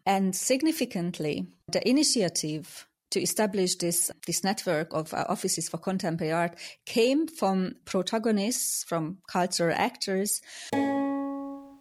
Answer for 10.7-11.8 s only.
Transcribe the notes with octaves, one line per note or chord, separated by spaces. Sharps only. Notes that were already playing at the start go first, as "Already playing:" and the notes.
C#4